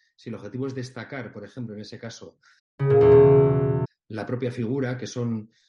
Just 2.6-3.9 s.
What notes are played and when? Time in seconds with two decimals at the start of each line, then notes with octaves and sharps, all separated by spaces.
2.79 C#3
2.90 A#2
3.01 E2
3.12 B2